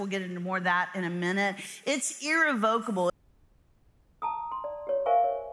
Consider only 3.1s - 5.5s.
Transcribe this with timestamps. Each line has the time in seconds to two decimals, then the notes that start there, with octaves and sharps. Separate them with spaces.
4.22 A5 A#5 D#6
4.52 C6
4.64 D5
4.87 G4 C#5
5.06 A#4 C5 E5 F5 G#5 C#6
5.24 C#5